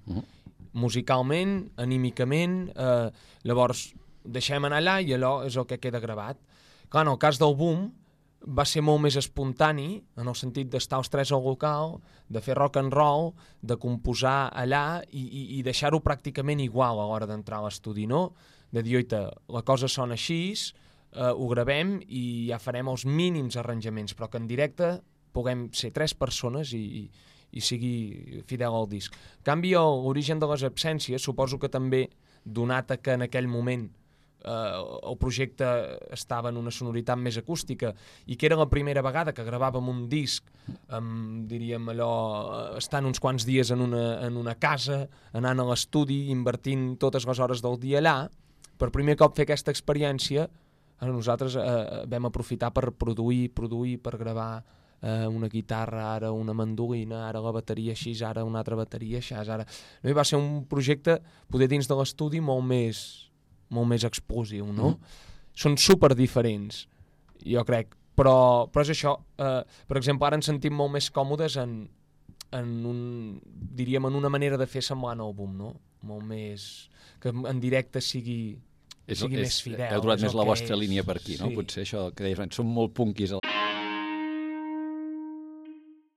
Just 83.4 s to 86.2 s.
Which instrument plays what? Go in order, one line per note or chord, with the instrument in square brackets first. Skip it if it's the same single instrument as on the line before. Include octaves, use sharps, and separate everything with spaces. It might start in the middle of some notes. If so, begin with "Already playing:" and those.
[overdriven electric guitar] D#4 C6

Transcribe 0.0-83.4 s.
Uh -huh. Musicalment, anímicament, eh, llavors deixem anar allà i allò és el que queda gravat. Clar, en el cas del boom va ser molt més espontani, en el sentit d'estar els tres al local, de fer rock and roll, de composar allà i, i, i deixar-ho pràcticament igual a l'hora d'entrar a l'estudi, no? De dir, oita, la cosa sona així, eh, ho gravem i ja farem els mínims arranjaments, però que en directe puguem ser tres persones i, i, i sigui fidel al disc. En canvi, l'origen de les absències, suposo que també, donat que en aquell moment eh, el projecte estava en una sonoritat més acústica i que era la primera vegada que gravàvem un disc amb, diríem allò, eh, estant uns quants dies en una, en una casa, anant a l'estudi, invertint totes les hores del dia allà, per primer cop fer aquesta experiència, nosaltres eh, vam aprofitar per produir, produir, per gravar eh, una guitarra, ara una mandolina, ara la bateria així, ara una altra bateria així, ara... No, i va ser un projecte, poder dins de l'estudi, molt més, molt més explosiu, no? Mm. Són super diferents, jo crec, però, però és això. Eh, per exemple, ara ens sentim molt més còmodes en, en un, diríem, en una manera de fer semblant al boom, no? Molt més... que en directe sigui, sigui més fidel. Heu trobat és més la vostra és. línia per aquí, no? Sí. Potser això que deies, som molt punquis a